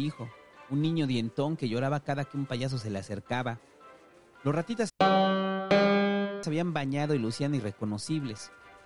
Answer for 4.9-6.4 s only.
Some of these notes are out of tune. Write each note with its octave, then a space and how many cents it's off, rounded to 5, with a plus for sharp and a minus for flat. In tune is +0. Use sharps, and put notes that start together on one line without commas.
G3 -40
G3 +45